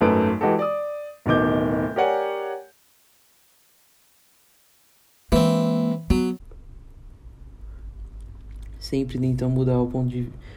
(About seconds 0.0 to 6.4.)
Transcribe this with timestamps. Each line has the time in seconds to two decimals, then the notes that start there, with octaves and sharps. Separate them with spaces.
0.01 G#1 F#2 A3 B4 D7
0.41 E3 G#3 F#4 G4 A4
0.59 D5 D#6
1.26 D1 B2 D#3 D6 G6
1.96 G4 A#4 C#5 D5 F#5 G#5
5.32 E3 G#3 A#3 C4
6.10 F#3 B3